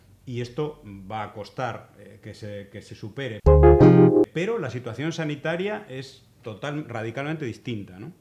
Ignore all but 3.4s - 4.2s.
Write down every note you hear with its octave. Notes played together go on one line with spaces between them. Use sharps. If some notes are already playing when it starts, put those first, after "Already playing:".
D2 G#4 C5
F4 G#4
C3 F3 D#4 G4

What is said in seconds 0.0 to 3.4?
Y esto va a costar eh, que, se, que se supere.